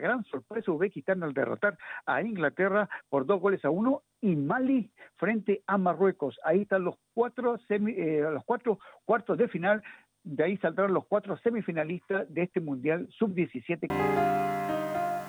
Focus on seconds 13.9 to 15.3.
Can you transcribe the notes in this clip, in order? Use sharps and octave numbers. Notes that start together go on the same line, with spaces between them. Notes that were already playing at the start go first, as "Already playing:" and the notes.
Already playing: F2 D3 G3
G#4
F4
D#4
F4